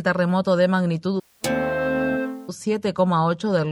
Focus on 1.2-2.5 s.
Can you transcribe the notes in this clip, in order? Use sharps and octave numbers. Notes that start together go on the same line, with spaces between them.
D#2 A3 C4 C5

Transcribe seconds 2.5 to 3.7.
7,8 del